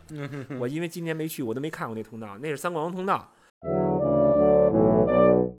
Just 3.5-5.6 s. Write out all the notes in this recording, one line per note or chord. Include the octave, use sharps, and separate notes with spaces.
E2 D3 F#3 E5
D2 C#3 E3 D5
D2 D3 F#3
B1 A2 E3
B1 B2 F#3 D5